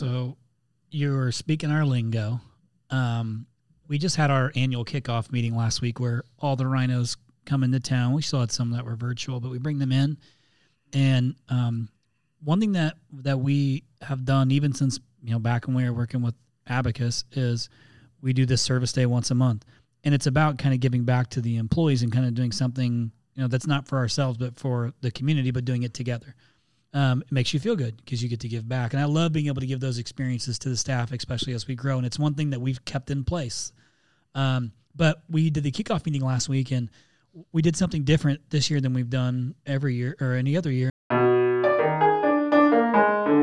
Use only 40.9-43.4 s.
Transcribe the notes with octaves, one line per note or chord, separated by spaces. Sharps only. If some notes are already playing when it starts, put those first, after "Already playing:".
B2
D5
D#3
G#4
D4
D4
A#3
G#3
D3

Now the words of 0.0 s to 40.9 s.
So you're speaking our lingo. Um, we just had our annual kickoff meeting last week where all the rhinos come into town. We still had some that were virtual, but we bring them in. And um, one thing that that we have done even since you know back when we were working with Abacus is we do this service day once a month and it's about kind of giving back to the employees and kind of doing something you know that's not for ourselves but for the community but doing it together. Um, it makes you feel good because you get to give back. And i love being able to give those experiences to the staff especially as we grow. And it's one thing that we've kept in place. Um, but we did the kickoff meeting last week and we did something different this year than we've done every year or any other year